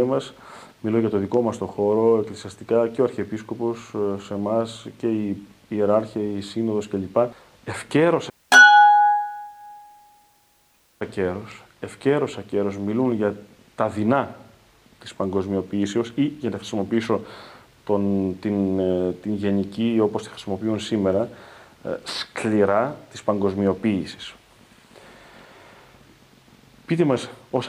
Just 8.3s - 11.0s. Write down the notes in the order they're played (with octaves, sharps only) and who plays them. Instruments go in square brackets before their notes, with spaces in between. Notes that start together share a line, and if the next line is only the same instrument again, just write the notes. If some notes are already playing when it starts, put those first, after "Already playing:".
[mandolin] G#5 F#6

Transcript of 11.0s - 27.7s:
ακέρος, ευκαίρος ακέρος μιλούν για τα δεινά της παγκοσμιοποίησεως ή για να χρησιμοποιήσω τον, την, ε, την γενική όπως τη χρησιμοποιούν σήμερα ε, σκληρά της παγκοσμιοποίησης. Πείτε μας ως